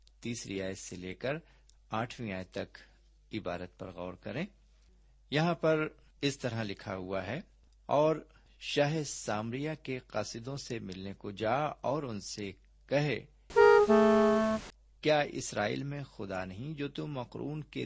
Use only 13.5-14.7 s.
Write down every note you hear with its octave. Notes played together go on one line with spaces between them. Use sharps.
G#4 A#4
A3 G#4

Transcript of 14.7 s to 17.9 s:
کیا اسرائیل میں خدا نہیں جو تم مقرون کے